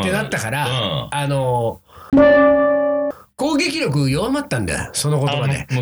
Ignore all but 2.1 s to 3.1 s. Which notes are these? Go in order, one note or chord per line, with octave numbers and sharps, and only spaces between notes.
C#4 D5